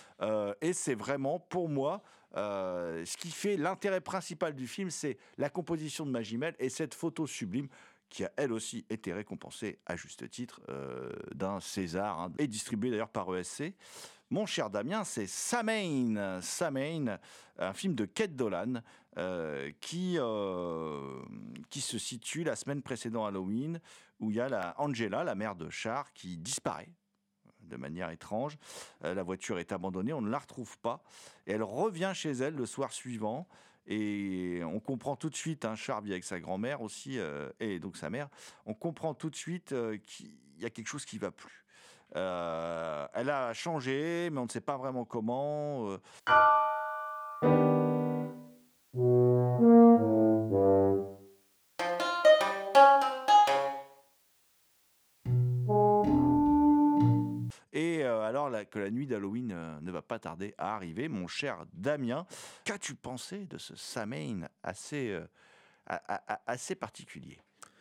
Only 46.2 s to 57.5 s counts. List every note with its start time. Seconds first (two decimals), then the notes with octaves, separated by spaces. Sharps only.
46.27 D#5 A5 D6 F6 F#6
47.42 D#3 B3 D4 G4
48.94 B2
49.59 A#3
49.97 A2
50.50 G2
51.79 F3
52.00 F4
52.25 D#5
52.41 G3
52.75 C#4
53.01 C4
53.28 G#4
53.47 C#3
55.25 B2
55.68 G#3
56.04 E1 C4 D4
56.46 D2
56.97 A#2 F#3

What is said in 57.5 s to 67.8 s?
et alors que la nuit d'Halloween ne va pas tarder à arriver, mon cher Damien, qu'as-tu pensé de ce Samain assez, assez particulier?